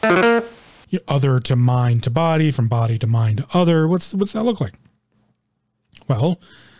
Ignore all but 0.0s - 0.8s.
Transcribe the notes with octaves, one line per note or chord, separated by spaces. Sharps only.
A3
F3
F#3
A#3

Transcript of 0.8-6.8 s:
other to mind to body, from body to mind to other? What's what's that look like? Well,